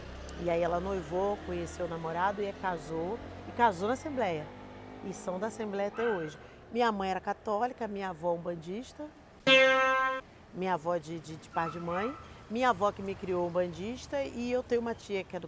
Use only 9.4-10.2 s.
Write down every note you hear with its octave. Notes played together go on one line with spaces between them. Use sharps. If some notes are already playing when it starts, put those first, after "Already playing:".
C4